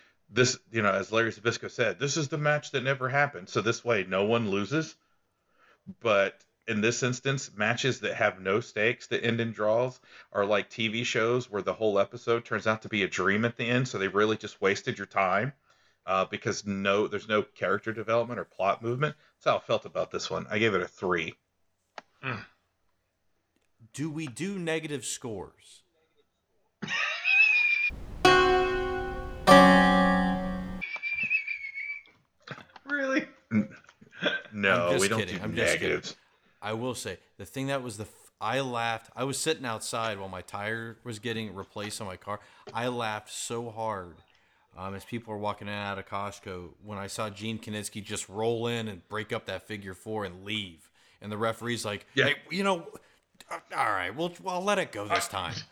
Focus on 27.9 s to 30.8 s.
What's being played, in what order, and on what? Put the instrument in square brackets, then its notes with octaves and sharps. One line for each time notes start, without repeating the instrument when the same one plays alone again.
[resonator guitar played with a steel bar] C4 F#4
[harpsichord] F#3 D5 [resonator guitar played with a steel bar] C4 C#4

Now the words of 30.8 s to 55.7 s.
Really? No, we don't kidding. do I'm just negatives. I will say the thing that was the f- I laughed. I was sitting outside while my tire was getting replaced on my car. I laughed so hard um, as people were walking in and out of Costco when I saw Gene Kiniski just roll in and break up that figure four and leave, and the referee's like, Yeah. "Hey, you know, uh, all right, we'll well I'll let it go this time."